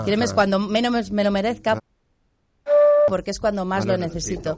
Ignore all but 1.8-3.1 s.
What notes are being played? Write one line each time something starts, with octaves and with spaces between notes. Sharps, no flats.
D5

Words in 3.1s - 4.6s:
porque es cuando más lo necesito.